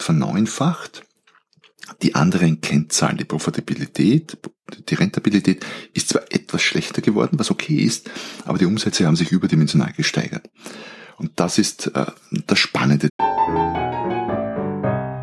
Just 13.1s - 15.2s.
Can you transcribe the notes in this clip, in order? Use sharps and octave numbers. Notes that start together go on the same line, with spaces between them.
F#1 G5 A5
A5 B5
E2 C#3 E3
G5 A5
B1 F#5 G#5
G#5 A#5
A#2 F#3
F#5 G#5
A1 D5 E5
G2 D3 F#3
C2 C#5 D#5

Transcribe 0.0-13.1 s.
verneunfacht. Die anderen Kennzahlen, die Profitabilität, die Rentabilität ist zwar etwas schlechter geworden, was okay ist, aber die Umsätze haben sich überdimensional gesteigert. Und das ist äh, das Spannende